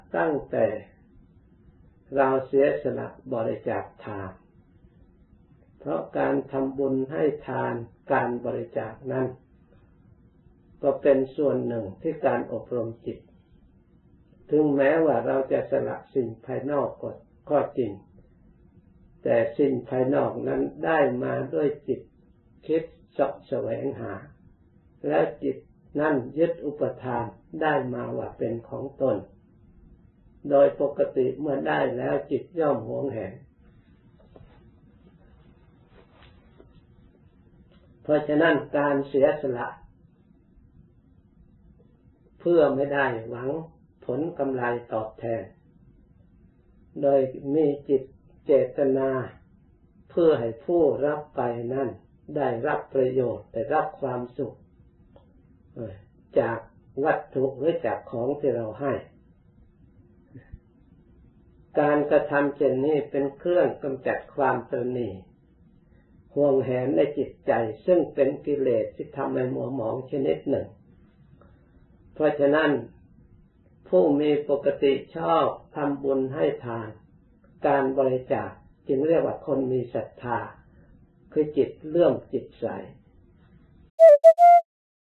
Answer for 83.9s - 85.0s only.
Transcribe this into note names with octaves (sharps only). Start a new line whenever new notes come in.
E5
D5
E5
F5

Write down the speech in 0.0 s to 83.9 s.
ตั้งแต่เราเสียสละบริจาคทานเพราะการทำบุญให้ทานการบริจาคนั้นก็เป็นส่วนหนึ่งที่การอบรมจิตถึงแม้ว่าเราจะสละสิ่งภายนอกก็ก็จริงแต่สิ่งภายนอกนั้นได้มาด้วยจิตคิดสอบแสวงหาและจิตนั่นยึดอุปทานได้มาว่าเป็นของตนโดยปกติเมื่อได้แล้วจิตย่อมหวงแหนเพราะฉะนั้นการเสียสละเพื่อไม่ได้หวังผลกำไรตอบแทนโดยมีจิตเจตนาเพื่อให้ผู้รับไปนั่นได้รับประโยชน์ได้รับความสุขจากวัตถุหรือจากของที่เราให้การกระทำเช่นนี้เป็นเครื่องกำจัดความตรณีห่วงแหนในจิตใจซึ่งเป็นกิเลสที่ทำให้มัวหมองชนิดหนึ่งเพราะฉะนั้นผู้มีปกติชอบทำบุญให้ทานการบริจาคจึงเรียกว่าคนมีศรัทธาคือจิตเลื่อมจิตใส